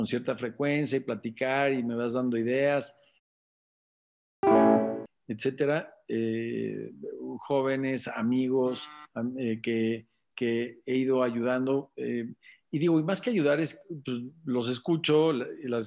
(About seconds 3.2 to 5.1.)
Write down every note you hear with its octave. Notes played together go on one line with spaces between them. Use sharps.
A3 C#4 E4 G4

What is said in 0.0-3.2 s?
cierta frecuencia y platicar y me vas dando ideas,